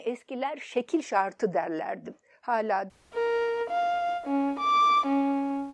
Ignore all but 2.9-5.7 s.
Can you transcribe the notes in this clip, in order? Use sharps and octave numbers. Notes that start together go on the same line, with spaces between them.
A#4
F5
C#4
D6
C#4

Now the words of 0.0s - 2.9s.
eskiler şekil şartı derlerdi. hala